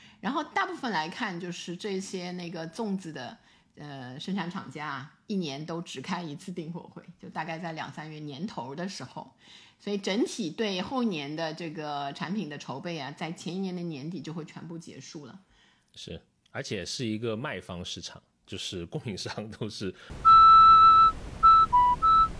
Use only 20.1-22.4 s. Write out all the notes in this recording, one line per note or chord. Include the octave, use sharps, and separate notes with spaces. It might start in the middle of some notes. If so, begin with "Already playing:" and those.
E6
E6
B5
E6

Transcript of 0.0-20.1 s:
然后大部分来看，就是这些那个粽子的呃生产厂家一年都只开一次订货会，就大概在两三月年头的时候，所以整体对后年的这个产品的筹备啊，在前一年的年底就会全部结束了。是。而且是一个卖方市场，就是供应商都是